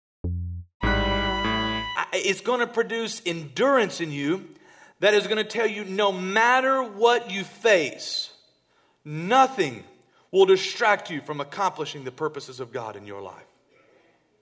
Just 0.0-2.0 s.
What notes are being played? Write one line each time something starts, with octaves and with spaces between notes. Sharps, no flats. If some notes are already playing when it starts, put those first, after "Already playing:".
F2
A1 G#2 G3 E4 B5 F#6
A2